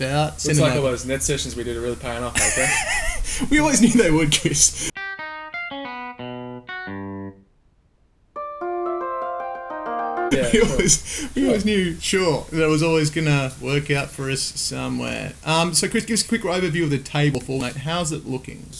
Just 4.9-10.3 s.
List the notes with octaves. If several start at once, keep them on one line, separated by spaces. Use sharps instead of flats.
G4
D#4
F5
C#4
B3
B2
F#4
G2
D5
F4
E5
C5
F5
G5
G5
D#4
A#3
G5
F4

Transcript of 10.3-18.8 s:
Yeah, we sure. always, we always knew, sure, that it was always going to work out for us somewhere. Um, so, Chris, give us a quick overview of the table for mate. How's it looking?